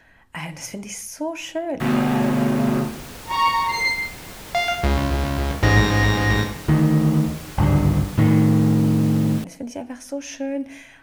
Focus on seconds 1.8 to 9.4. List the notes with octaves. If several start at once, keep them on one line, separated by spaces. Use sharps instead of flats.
D2 B2
A#5 C#6
C7
F5
C#2
A1 G#2 A#6
D2 D#3
G#1 C#2 G2 D3
A2 D#3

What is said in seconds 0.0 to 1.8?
Also das finde ich so schön.